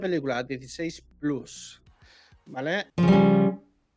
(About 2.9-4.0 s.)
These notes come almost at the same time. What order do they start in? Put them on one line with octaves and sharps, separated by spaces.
F3 C#3 G3 C#4